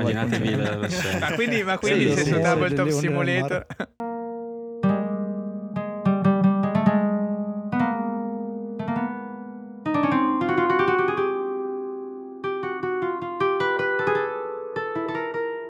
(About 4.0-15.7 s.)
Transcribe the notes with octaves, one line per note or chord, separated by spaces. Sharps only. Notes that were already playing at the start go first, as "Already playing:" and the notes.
Already playing: A#3
G3
G#3
G#3
G3
G3
G3
G#3
A3
G#3
B3
A#3
A3
A#3
B3
D#4
D4
C#4
C4
F4
F#4
F4
F#4
G4
F#4
G4
G#4
G4
G4
F#4
F#4
F4
F4
G4
B4
B4
A4
G#4
A4
A4
E4
A4
A#4
A#4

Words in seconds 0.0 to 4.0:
Immaginatevi la, la scena. Ma quindi, ma quindi Sì, se su. Tabletop Simulator